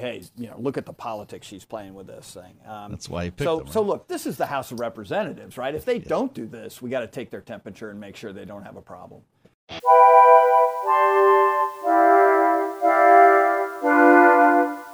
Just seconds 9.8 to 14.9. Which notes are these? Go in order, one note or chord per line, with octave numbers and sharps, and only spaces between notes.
B4 E5 G5 B5
G4 D5 A5 C6
E4 G4 D5 F5
E4 G4 D5 F5
D4 F4 B4 F5